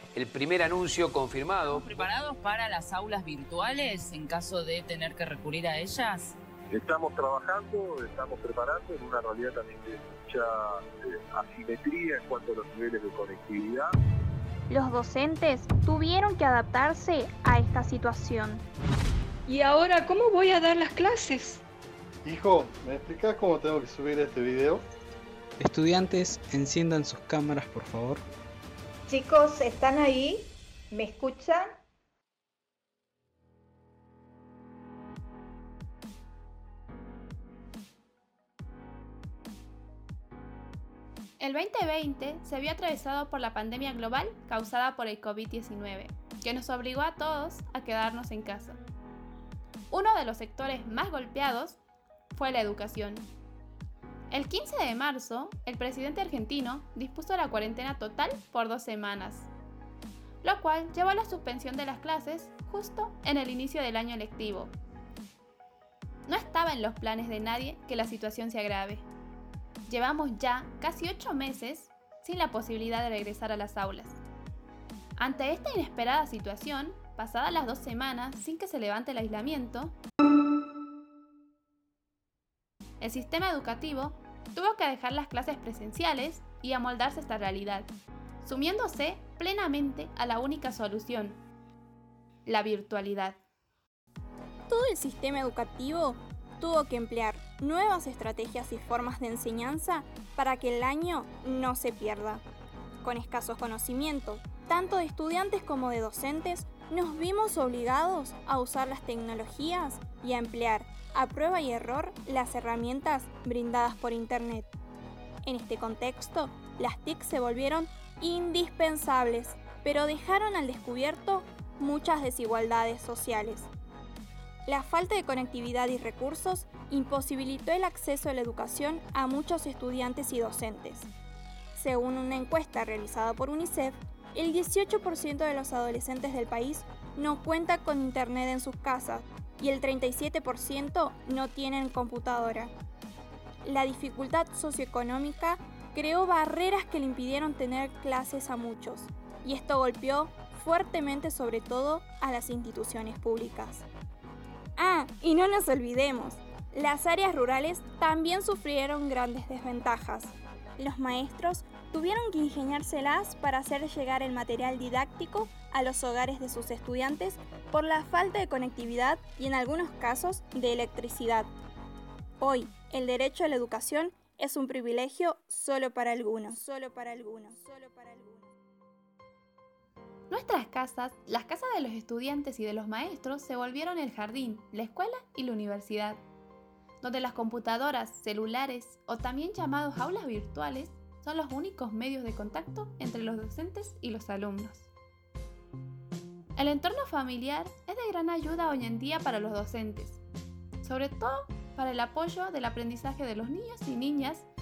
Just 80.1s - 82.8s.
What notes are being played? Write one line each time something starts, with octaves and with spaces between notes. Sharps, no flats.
D4 E6